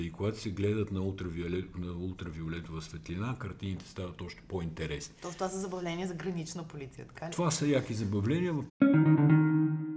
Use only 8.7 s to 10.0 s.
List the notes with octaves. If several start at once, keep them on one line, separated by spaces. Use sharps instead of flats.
C#4
D#3
D#3
D3
D#3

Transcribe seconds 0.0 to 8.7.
И когато се гледат на, ултравиолет, на ултравиолетова светлина, картините стават още по-интересни. Тоест това са забавления за гранична полиция, така ли? Това са яки забавления.